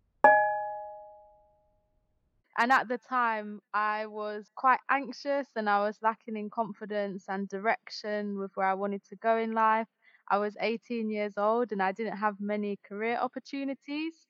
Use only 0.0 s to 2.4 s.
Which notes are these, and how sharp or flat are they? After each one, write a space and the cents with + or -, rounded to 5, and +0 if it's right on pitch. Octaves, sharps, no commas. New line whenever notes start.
D#5 -10 G#5 +10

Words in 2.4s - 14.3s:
And at the time, I was quite anxious and I was lacking in confidence and direction with where I wanted to go in life. I was 18 years old and I didn't have many career opportunities.